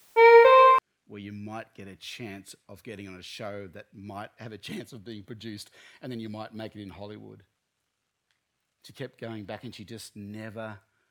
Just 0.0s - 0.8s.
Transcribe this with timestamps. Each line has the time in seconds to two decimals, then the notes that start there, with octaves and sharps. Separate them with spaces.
0.17 A#4
0.45 C5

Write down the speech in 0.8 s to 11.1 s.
where you might get a chance of getting on a show that might have a chance of being produced, and then you might make it in Hollywood. She kept going back, and she just never,